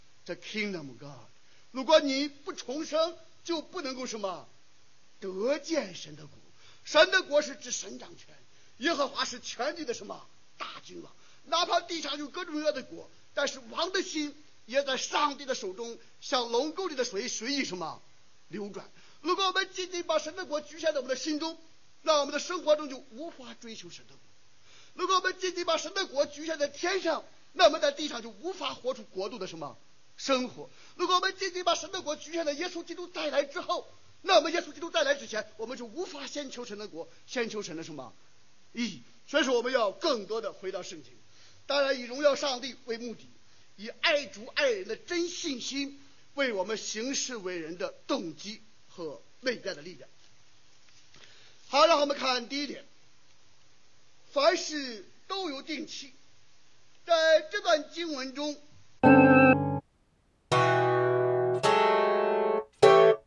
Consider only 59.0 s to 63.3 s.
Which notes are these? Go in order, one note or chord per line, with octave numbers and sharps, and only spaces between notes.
G2 D3 C4 C#4 G5 E6
B2 E3 F#4 G4
F#3 G#3 A3 G4
E3 A3 G4 C#5